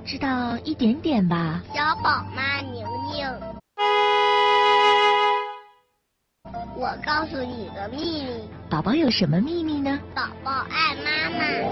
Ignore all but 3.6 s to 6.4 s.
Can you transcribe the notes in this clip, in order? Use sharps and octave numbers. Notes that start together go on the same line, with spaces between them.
G#4 B4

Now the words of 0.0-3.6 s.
知道一点点吧？小宝妈宁宁，